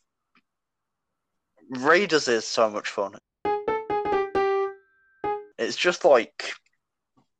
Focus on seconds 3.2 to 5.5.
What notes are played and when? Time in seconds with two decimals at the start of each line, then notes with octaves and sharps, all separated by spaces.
3.45 G#4
3.68 A4
3.90 G#4
4.05 G#4
4.12 G4
4.35 G4
5.24 G#4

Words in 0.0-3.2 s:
Raiders is so much fun.